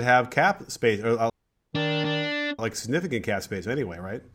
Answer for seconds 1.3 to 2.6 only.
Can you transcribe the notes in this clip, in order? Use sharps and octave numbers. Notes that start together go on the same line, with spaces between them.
D#3 D4
D4